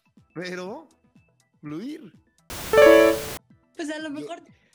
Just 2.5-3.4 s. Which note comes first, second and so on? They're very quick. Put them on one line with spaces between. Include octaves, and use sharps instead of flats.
A4 D5 C#5 E4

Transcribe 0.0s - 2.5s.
pero fluir?